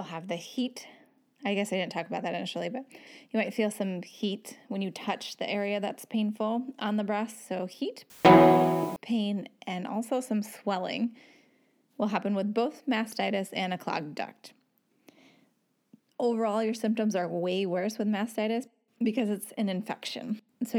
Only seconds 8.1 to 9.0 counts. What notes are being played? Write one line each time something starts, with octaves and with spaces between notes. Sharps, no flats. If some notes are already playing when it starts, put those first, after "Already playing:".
E3 F#3 B3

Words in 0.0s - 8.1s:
have the heat. I guess I didn't talk about that initially, but you might feel some heat when you touch the area that's painful on the breast. So, heat,